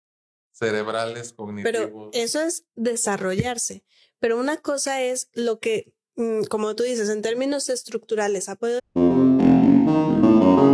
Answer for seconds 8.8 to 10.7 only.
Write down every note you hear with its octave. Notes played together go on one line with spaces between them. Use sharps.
F2
C3
F1
F#1
D#3
E1
A2
F#2
C#3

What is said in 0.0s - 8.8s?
cerebrales, cognitivos. Pero eso es desarrollarse. Pero una cosa es lo que, mm, como tú dices, en términos estructurales ha podido